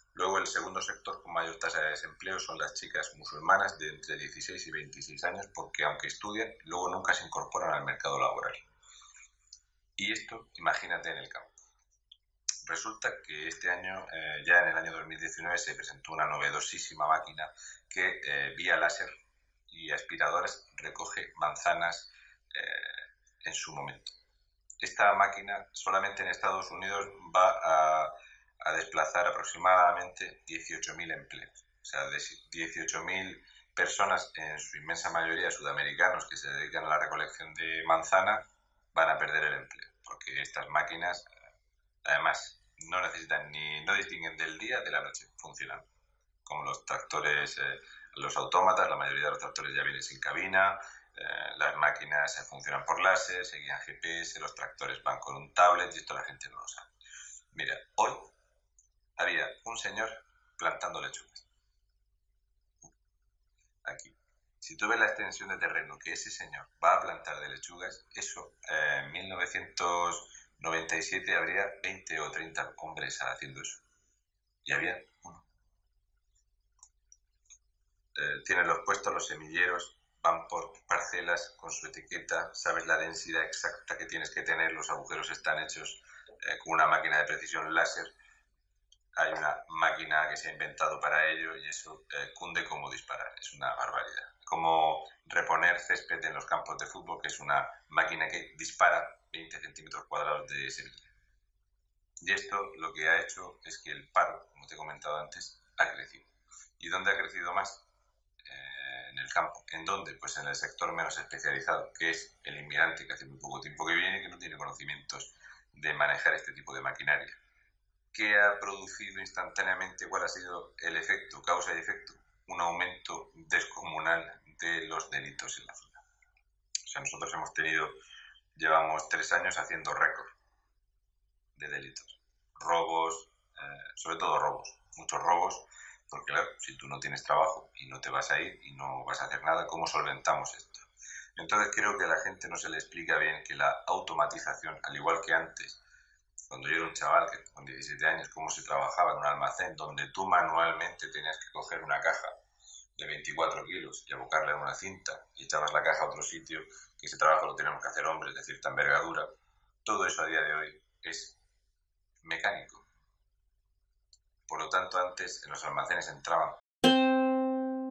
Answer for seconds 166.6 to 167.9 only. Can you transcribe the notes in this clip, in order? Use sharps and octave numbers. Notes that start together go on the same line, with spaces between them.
C4 C5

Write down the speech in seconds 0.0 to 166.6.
Luego el segundo sector con mayor tasa de desempleo son las chicas musulmanas de entre 16 y 26 años porque aunque estudian, luego nunca se incorporan al mercado laboral. Y esto, imagínate en el campo. Resulta que este año, eh, ya en el año 2019, se presentó una novedosísima máquina que eh, vía láser y aspiradoras recoge manzanas eh, en su momento. Esta máquina solamente en Estados Unidos va a, a desplazar aproximadamente 18.000 empleos. O sea, de 18.000 personas, en su inmensa mayoría sudamericanos, que se dedican a la recolección de manzana, van a perder el empleo, porque estas máquinas, Además, no necesitan ni, no distinguen del día de la noche, funcionan. Como los tractores, eh, los autómatas, la mayoría de los tractores ya vienen sin cabina, eh, las máquinas funcionan por láser, seguían GPS, los tractores van con un tablet y esto la gente no lo sabe. Mira, hoy había un señor plantando lechugas. Aquí. Si tú ves la extensión de terreno que ese señor va a plantar de lechugas, eso en eh, 1900... 97 habría 20 o 30 hombres haciendo eso. Y había uno. Eh, tienen los puestos, los semilleros, van por parcelas con su etiqueta, sabes la densidad exacta que tienes que tener, los agujeros están hechos eh, con una máquina de precisión láser. Hay una máquina que se ha inventado para ello y eso eh, cunde como disparar. Es una barbaridad como reponer césped en los campos de fútbol, que es una máquina que dispara 20 centímetros cuadrados de semilla. Y esto lo que ha hecho es que el paro, como te he comentado antes, ha crecido. ¿Y dónde ha crecido más? Eh, en el campo. ¿En dónde? Pues en el sector menos especializado, que es el inmigrante que hace muy poco tiempo que viene y que no tiene conocimientos de manejar este tipo de maquinaria. ¿Qué ha producido instantáneamente? ¿Cuál ha sido el efecto, causa y efecto? Un aumento descomunal de los delitos en la zona. O sea, nosotros hemos tenido, llevamos tres años haciendo récord de delitos. Robos, eh, sobre todo robos, muchos robos, porque claro, si tú no tienes trabajo y no te vas a ir y no vas a hacer nada, ¿cómo solventamos esto? Entonces creo que a la gente no se le explica bien que la automatización, al igual que antes, cuando yo era un chaval que con 17 años, cómo se trabajaba en un almacén donde tú manualmente tenías que coger una caja de 24 kilos y abocarla en una cinta y echabas la caja a otro sitio, que ese trabajo lo tenemos que hacer hombres de cierta envergadura, todo eso a día de hoy es mecánico. Por lo tanto, antes en los almacenes entraban